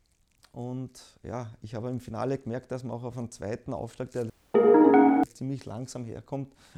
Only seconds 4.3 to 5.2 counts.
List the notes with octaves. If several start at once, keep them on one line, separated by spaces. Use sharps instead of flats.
A#3 G#4
D#4
C#4
F#5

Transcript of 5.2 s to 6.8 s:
ziemlich langsam herkommt,